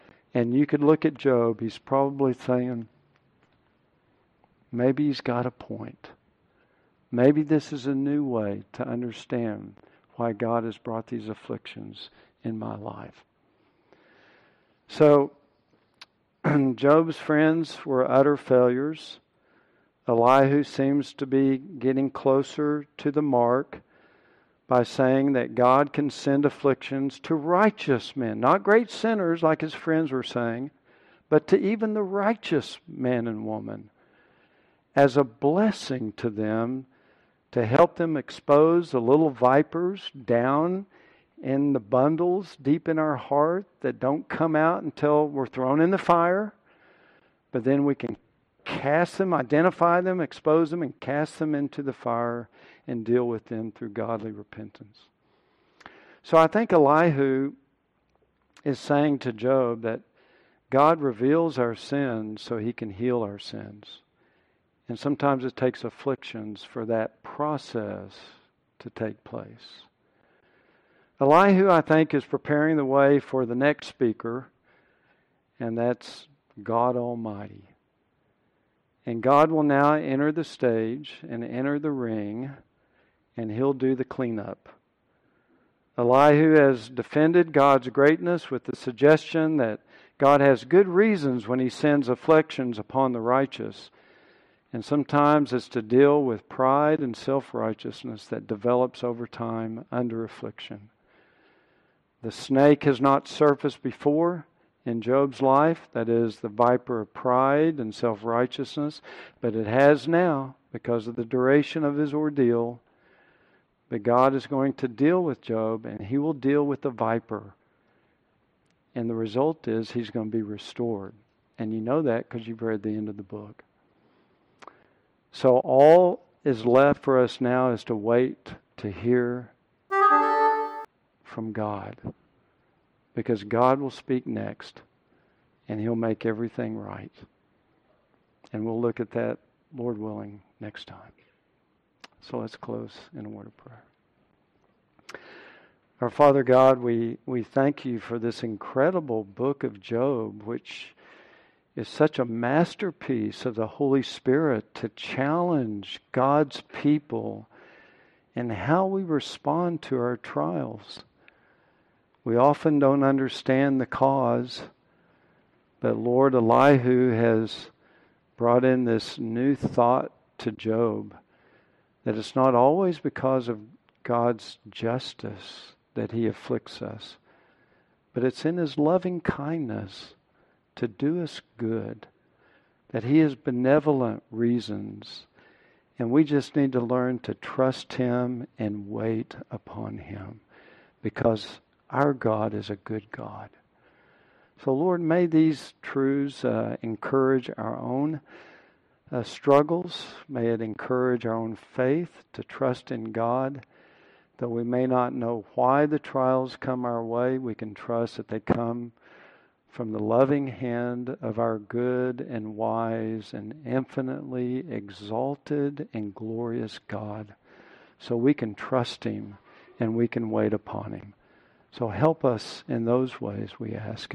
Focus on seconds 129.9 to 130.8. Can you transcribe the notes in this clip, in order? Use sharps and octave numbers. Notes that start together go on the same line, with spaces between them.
G4
G#4
D4
A4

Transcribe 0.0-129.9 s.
and you could look at Job, he's probably saying, maybe he's got a point. Maybe this is a new way to understand why God has brought these afflictions in my life. So, Job's friends were utter failures. Elihu seems to be getting closer to the mark by saying that God can send afflictions to righteous men, not great sinners like his friends were saying, but to even the righteous man and woman as a blessing to them to help them expose the little vipers down in the bundles deep in our heart that don't come out until we're thrown in the fire. But then we can cast them, identify them, expose them, and cast them into the fire and deal with them through godly repentance. So I think Elihu is saying to Job that God reveals our sins so he can heal our sins. And sometimes it takes afflictions for that process to take place. Elihu, I think, is preparing the way for the next speaker, and that's God Almighty. And God will now enter the stage and enter the ring, and he'll do the cleanup. Elihu has defended God's greatness with the suggestion that God has good reasons when he sends afflictions upon the righteous and sometimes it's to deal with pride and self righteousness that develops over time under affliction. The snake has not surfaced before in Job's life, that is, the viper of pride and self righteousness, but it has now because of the duration of his ordeal. But God is going to deal with Job, and he will deal with the viper. And the result is he's going to be restored. And you know that because you've read the end of the book. So all is left for us now is to wait to hear